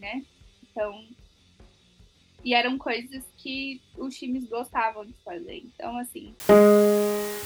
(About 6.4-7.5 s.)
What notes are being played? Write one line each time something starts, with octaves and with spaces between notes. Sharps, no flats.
G#3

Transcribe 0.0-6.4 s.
né? Então. E eram coisas que os times gostavam de fazer. Então, assim,